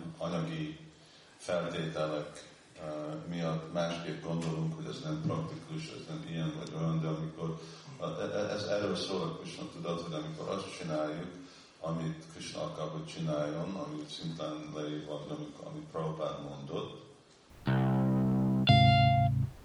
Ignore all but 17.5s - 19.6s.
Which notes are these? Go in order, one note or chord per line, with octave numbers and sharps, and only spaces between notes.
C2
D2 G#2 C3 F5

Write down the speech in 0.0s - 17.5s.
anyagi feltételek miatt másképp gondolunk, hogy ez nem praktikus, ez nem ilyen vagy olyan, de amikor ez erről szól a Krishna tudat, hogy amikor azt csináljuk, amit Krishna akar, hogy csináljon, amit szintén leírva, amit, amit Prabhupád mondott,